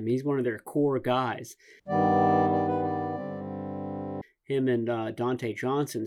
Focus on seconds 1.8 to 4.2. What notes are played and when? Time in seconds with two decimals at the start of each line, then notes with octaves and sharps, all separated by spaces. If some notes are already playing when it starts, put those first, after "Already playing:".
1.88 G2 D#3 G3 B3 D5
2.52 D5
2.67 B4
2.83 D5
3.15 G2 D3 G3 C4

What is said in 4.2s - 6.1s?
him and uh, Dontae Johnson.